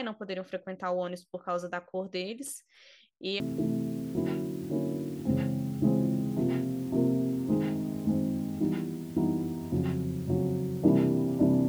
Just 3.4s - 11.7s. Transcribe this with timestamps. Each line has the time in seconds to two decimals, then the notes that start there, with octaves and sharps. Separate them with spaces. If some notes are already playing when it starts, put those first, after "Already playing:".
Already playing: C3 E3 A3
3.58 C3 E3 A3
4.14 D3 F#3 A#3 C#4 E4
4.69 D3 F#3 A#3 C#4 E4
5.25 C#3 E3 G#3 C4
5.81 C#3 E3 G#3 C4
6.37 C3 F3 A#3
6.92 C3 F3 A#3
7.48 D#3 G#3 C4
8.04 D#3 G#3 C4
8.60 E3 G3 B3 D#4
9.16 E3 G3 B3 D#4
9.72 F2 C#3 F#3
10.28 F2 C#3 F#3
10.83 C3 E3 G3 A#3 D4
11.39 C3 E3 G3 A#3 D4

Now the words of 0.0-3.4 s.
e não poderiam frequentar o ônibus por causa da cor deles. E